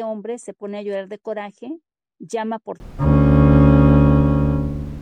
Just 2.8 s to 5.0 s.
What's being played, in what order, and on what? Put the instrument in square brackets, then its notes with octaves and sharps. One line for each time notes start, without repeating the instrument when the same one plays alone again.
[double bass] D2 C#4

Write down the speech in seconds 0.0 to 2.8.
hombre se pone a llorar de coraje, llama por